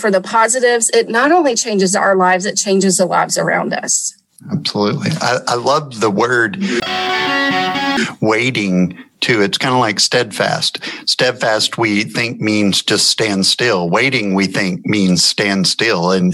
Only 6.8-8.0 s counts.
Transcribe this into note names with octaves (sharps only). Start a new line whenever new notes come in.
F#4 E5
F#4 A4
C#4
F#3
C#4 G#5